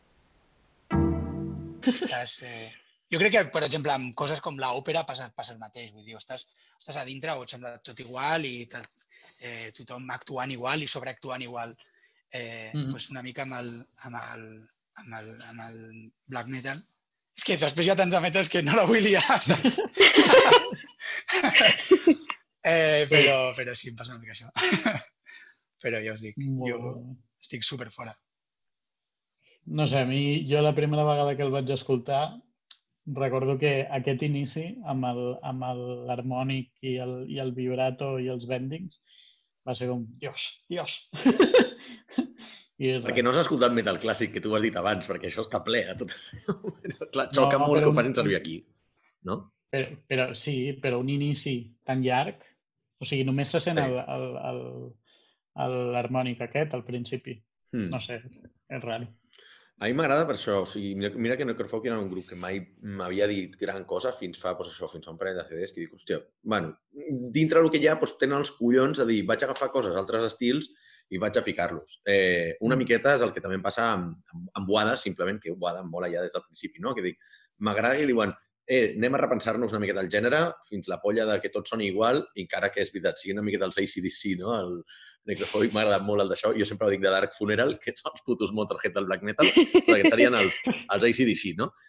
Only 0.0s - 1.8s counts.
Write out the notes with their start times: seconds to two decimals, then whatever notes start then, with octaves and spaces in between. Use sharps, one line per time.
0.91 E2 D3 G3 A#3 E4